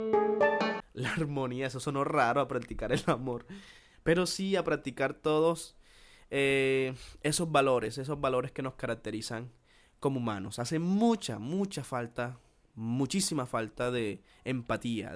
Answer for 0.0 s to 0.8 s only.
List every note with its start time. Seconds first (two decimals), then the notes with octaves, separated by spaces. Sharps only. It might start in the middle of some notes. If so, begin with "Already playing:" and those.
Already playing: A3
0.13 G#4
0.41 D5 A5
0.61 A3